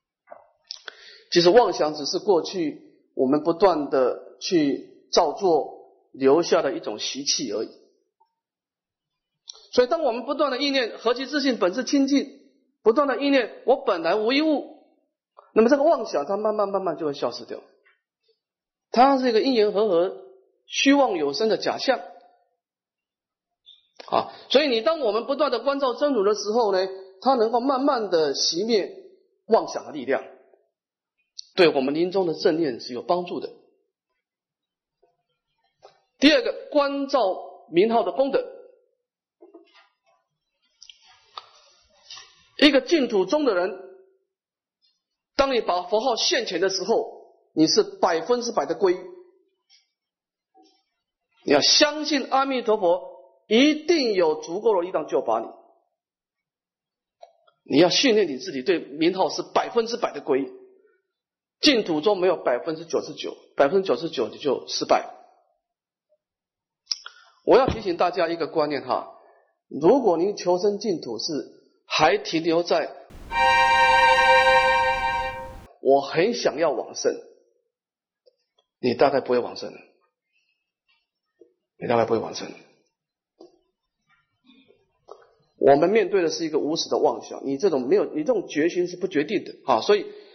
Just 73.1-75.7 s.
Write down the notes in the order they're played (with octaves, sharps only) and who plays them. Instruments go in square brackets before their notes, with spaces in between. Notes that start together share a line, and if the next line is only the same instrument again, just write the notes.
[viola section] C5 G5 A#5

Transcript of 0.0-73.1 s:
其实妄想只是过去我们不断的去造作留下的一种习气而已。所以，当我们不断的意念何其自信，本自清净，不断的意念我本来无一物，那么这个妄想它慢慢慢慢就会消失掉。它是一个因缘和合、虚妄有生的假象。啊，所以你当我们不断的关照真如的时候呢，它能够慢慢的熄灭妄想的力量，对我们临终的正念是有帮助的。第二个，关照名号的功德。一个净土中的人，当你把佛号现前的时候，你是百分之百的皈依，你要相信阿弥陀佛一定有足够的力量救拔你。你要训练你自己，对名号是百分之百的归。净土中没有百分之九十九，百分之九十九你就失败。我要提醒大家一个观念哈，如果您求生净土是还停留在